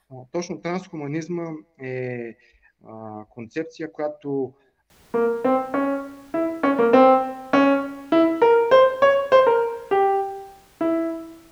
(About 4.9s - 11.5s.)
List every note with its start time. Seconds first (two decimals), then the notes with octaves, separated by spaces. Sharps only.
5.14 A#3
5.44 C4
5.74 C#4
6.34 E4
6.63 C#4
6.79 A#3
6.93 C4
7.53 C#4
8.12 E4
8.42 A#4
8.71 C5
9.02 C#5
9.32 C5
9.47 A#4
9.91 G4
10.81 E4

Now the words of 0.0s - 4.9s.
точно трансхуманизма е концепция, която